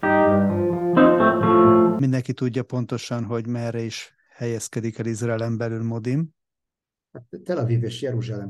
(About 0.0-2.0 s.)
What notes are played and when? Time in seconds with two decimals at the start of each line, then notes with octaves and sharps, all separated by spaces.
0.03 G2 D#4 G4
0.27 G2
0.50 F3
0.73 F3
0.96 F3 C4 D#4
1.19 A2 A3 C4
1.43 A2 F3 A3
1.67 A2